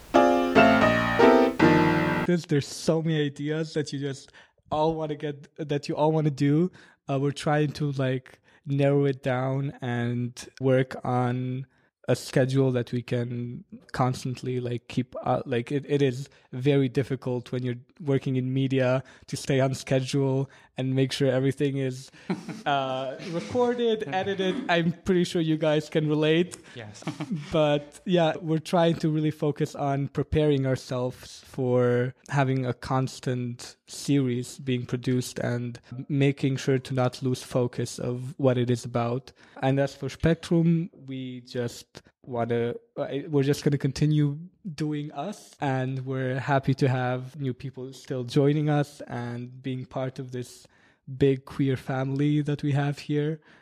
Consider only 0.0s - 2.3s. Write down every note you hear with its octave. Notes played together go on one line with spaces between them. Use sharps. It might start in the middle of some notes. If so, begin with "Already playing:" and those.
C4 F4 G#4 D5
A1 A3 C4 F5 F6 E7
A#1 D#5
B3 C4 E4 G4 A4 A#4
G1 D#3 F3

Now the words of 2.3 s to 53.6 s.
this, there's so many ideas that you just all want to get that you all want to do. Uh, we're trying to like narrow it down and work on a schedule that we can constantly like keep uh, like it, it is very difficult when you're working in media to stay on schedule and make sure everything is uh, recorded edited i'm pretty sure you guys can relate Yes. but yeah, we're trying to really focus on preparing ourselves for having a constant series being produced and making sure to not lose focus of what it is about. And as for Spectrum, we just want uh, to, we're just going to continue doing us and we're happy to have new people still joining us and being part of this big queer family that we have here